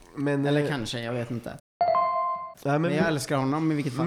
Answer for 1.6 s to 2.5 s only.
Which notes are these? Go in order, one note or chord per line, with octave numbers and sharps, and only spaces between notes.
F5
E5
C6